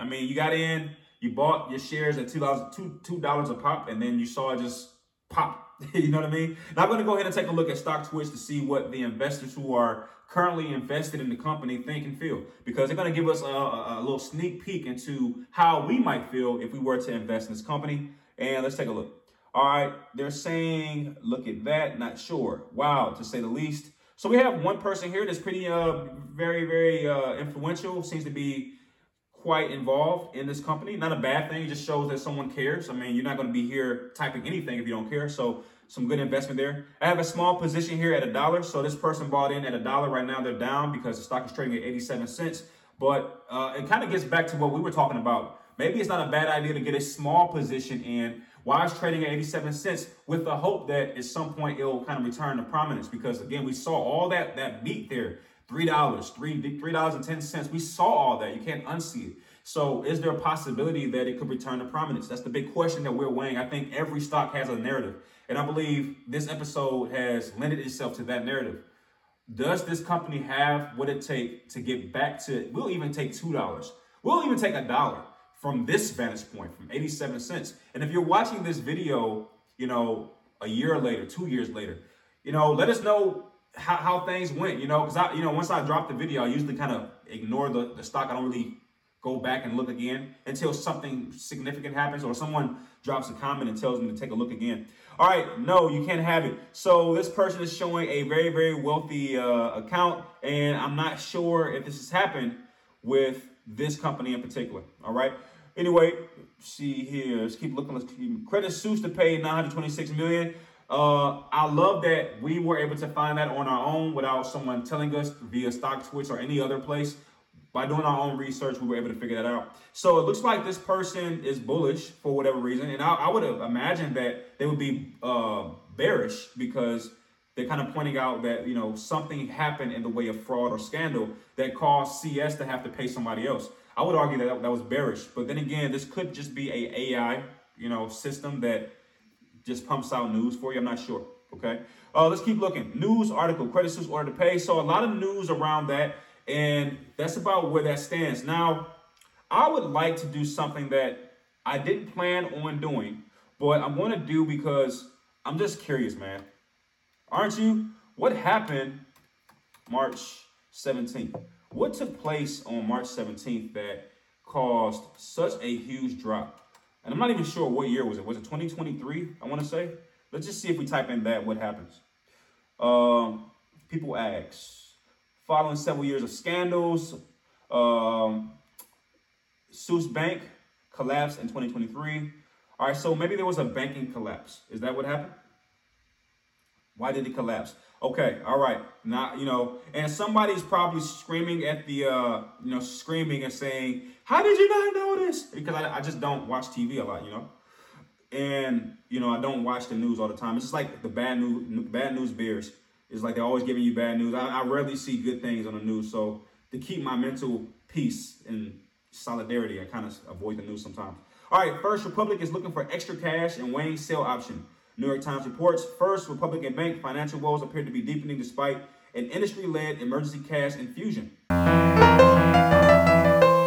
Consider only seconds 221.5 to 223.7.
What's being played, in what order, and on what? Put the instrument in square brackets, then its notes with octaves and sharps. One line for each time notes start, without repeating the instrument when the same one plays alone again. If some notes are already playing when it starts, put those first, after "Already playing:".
Already playing: [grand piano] F2
E3
A4
F2 A#4
C5
E3
F5
F2 D5
D5
E5
E3 E5
D5
C5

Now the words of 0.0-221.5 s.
i mean you got in you bought your shares at two dollars two two dollars a pop and then you saw it just pop you know what I mean? Now I'm going to go ahead and take a look at StockTwits to see what the investors who are currently invested in the company think and feel, because they're going to give us a, a, little sneak peek into how we might feel if we were to invest in this company. And let's take a look. All right, they're saying, look at that, not sure. Wow, to say the least. So we have one person here that's pretty, uh, very, very uh, influential. Seems to be quite involved in this company. Not a bad thing. It just shows that someone cares. I mean, you're not going to be here typing anything if you don't care. So some good investment there. I have a small position here at a dollar. So this person bought in at a dollar. Right now they're down because the stock is trading at 87 cents. But uh, it kind of gets back to what we were talking about. Maybe it's not a bad idea to get a small position in while is trading at 87 cents with the hope that at some point it'll kind of return to prominence. Because again, we saw all that that beat there three dollars, three three dollars and ten cents. We saw all that. You can't unsee it. So, is there a possibility that it could return to prominence? That's the big question that we're weighing. I think every stock has a narrative, and I believe this episode has lended itself to that narrative. Does this company have what it takes to get back to? We'll even take two dollars. We'll even take a dollar from this vantage point, from eighty-seven cents. And if you're watching this video, you know, a year later, two years later, you know, let us know how, how things went, you know, because I, you know, once I drop the video, I usually kind of ignore the, the stock. I don't really go back and look again until something significant happens or someone drops a comment and tells me to take a look again. All right, no, you can't have it. So this person is showing a very, very wealthy uh, account, and I'm not sure if this has happened with this company in particular. All right. Anyway, see here. Let's keep looking. Let's keep Credit Suisse to pay 926 million. Uh, I love that we were able to find that on our own without someone telling us via StockTwits or any other place. By doing our own research, we were able to figure that out. So it looks like this person is bullish for whatever reason. And I, I would have imagined that they would be uh, bearish because they're kind of pointing out that, you know, something happened in the way of fraud or scandal that caused CS to have to pay somebody else. I would argue that that was bearish. But then again, this could just be a AI, you know, system that just pumps out news for you. I'm not sure. Okay. Uh, let's keep looking. News article, Credit Suisse order to pay. So a lot of news around that. And that's about where that stands. Now, I would like to do something that I didn't plan on doing, but I'm going to do because I'm just curious, man. Aren't you? What happened March 17th? What took place on March 17th that caused such a huge drop? And I'm not even sure what year was it. Was it 2023? I want to say. Let's just see if we type in that, what happens. Um, people ask following several years of scandals. Um, Suisse Bank collapsed in 2023. All right, so maybe there was a banking collapse. Is that what happened? Why did it collapse? Okay, all right. Now, you know, and somebody's probably screaming at the, uh, you know, screaming and saying, how did you not know this? Because I, I just don't watch TV a lot, you know? And, you know, I don't watch the news all the time. It's just like the bad news, bad news bears. It's like they're always giving you bad news. I, I rarely see good things on the news. So to keep my mental peace and solidarity, I kind of avoid the news sometimes. All right, First Republic is looking for extra cash and weighing sale option. New York Times reports First Republic Bank financial woes appear to be deepening despite an industry-led emergency cash infusion.